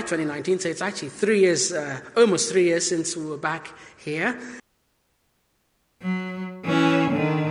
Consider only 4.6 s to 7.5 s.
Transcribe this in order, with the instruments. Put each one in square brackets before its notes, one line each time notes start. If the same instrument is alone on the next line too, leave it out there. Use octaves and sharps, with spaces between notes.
[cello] F#3
E3 C#4
D3 D#3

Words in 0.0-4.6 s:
2019. So it's actually three years, uh, almost three years since we were back here,